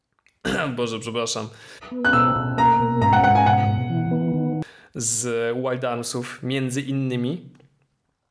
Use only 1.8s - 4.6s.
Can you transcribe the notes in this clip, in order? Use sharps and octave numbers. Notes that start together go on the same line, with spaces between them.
B3
F#6
B2 E6
B2
A#3 A#5
B2
G#2 A#5
F#5
G#2 F#5
G#5
B2 F#5
B2
E3
B3
D#3